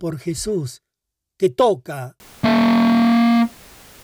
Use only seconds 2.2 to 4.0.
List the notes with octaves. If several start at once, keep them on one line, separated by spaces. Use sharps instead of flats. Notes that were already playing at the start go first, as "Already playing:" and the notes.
A#3 E5